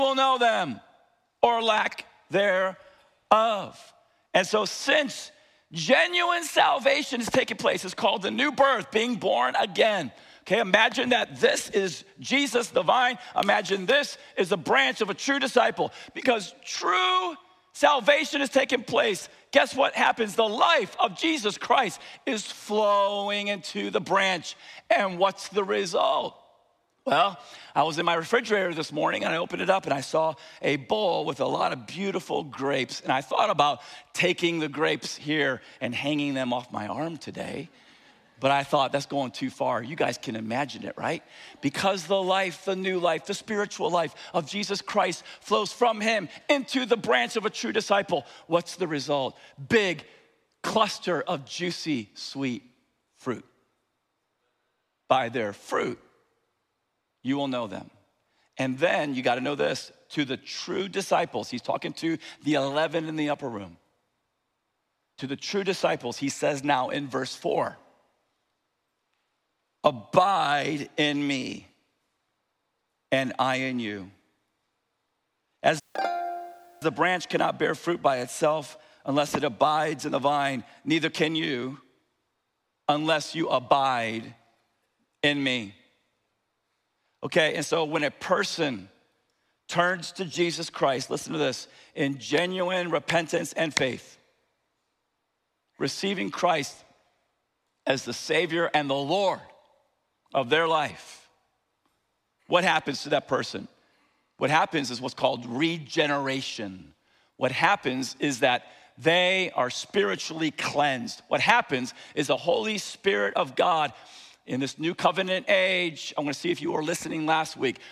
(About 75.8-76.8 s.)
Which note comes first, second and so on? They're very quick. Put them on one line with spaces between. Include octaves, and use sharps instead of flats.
G#5 G5 F4 F5